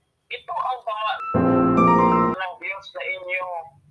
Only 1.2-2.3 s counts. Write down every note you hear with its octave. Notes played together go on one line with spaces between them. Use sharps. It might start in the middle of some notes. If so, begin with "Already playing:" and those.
Already playing: E6
A#1 A2 F3 C4
A#1 A2 F3 A#3 D6
A#5
C6
E6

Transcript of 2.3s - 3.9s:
ng Diyos na inyong